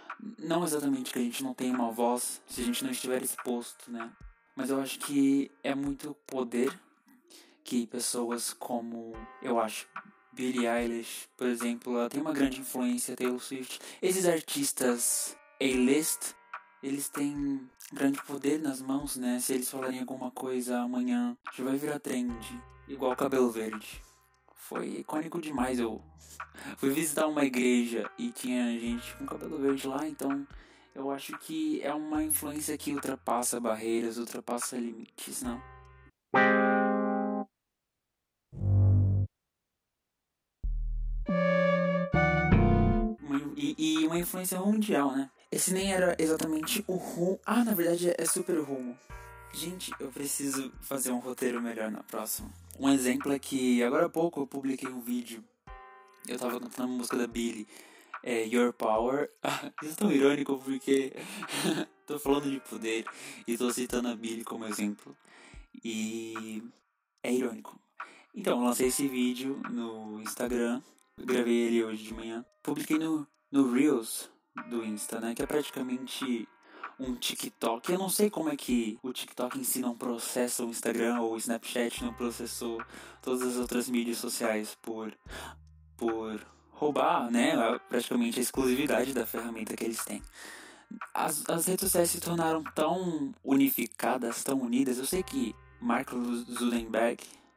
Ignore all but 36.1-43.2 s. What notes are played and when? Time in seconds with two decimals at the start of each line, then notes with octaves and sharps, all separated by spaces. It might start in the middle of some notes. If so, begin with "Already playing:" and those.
36.34 G#3 C4 G4
38.56 G1
40.64 D#1
41.29 F3 C#5 D5
42.14 D2 D#3 F3 D5 F#5
42.51 D1 F#2 B2 D#3 G#3 A3 B3 F4